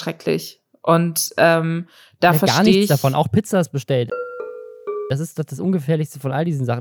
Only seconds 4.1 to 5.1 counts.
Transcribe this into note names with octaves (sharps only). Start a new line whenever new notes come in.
B4
A4
G#4